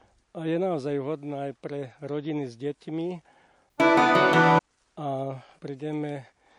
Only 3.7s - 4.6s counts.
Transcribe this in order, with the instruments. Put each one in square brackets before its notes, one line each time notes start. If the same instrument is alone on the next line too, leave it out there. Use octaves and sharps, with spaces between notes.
[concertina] D4 B4 D5 [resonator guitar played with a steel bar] E4
[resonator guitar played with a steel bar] B3
F#3
[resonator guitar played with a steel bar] E3 [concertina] D4 B4 D5 F#5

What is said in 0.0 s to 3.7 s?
a je naozaj vhodná aj pre rodiny s deťmi.